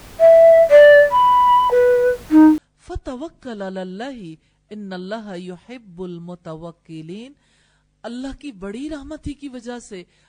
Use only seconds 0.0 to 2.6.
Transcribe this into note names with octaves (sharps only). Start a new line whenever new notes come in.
E5
D5
B5
B4
D#4